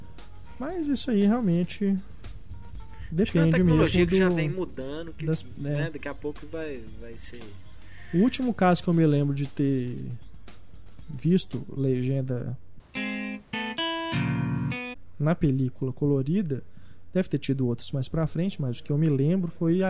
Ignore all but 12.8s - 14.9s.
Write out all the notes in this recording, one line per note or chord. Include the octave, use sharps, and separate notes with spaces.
G#3 C4
A3 B3 A4
E4
D2 A#2 C#3 F3
B3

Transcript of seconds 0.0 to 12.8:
Mas isso aí realmente Acho é uma depende tecnologia mesmo que já do- vem mudando, que das- né, é. daqui a pouco vai, vai ser. O último caso que eu me lembro de ter visto legenda